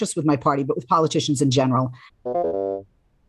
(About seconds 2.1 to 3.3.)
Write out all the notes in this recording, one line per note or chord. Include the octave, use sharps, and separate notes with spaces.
B2
F3
E2
G2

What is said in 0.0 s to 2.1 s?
just with my party, but with politicians in general,